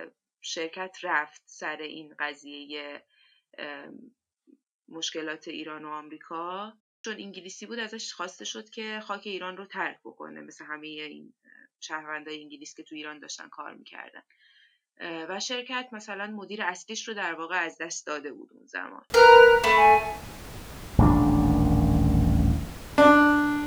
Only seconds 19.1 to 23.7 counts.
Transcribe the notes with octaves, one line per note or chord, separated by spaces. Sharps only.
A#4 B4
A3 B5
G#5
D#1 A1 D4
D4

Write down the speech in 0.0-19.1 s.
شرکت رفت سر این قضیه مشکلات ایران و آمریکا. چون انگلیسی بود ازش خواسته شد که خاک ایران رو ترک بکنه. مثل همه این شهروندای انگلیس که تو ایران داشتن کار می‌کردن. و شرکت مثلا مدیر اصلیش رو در واقع از دست داده بود اون زمان.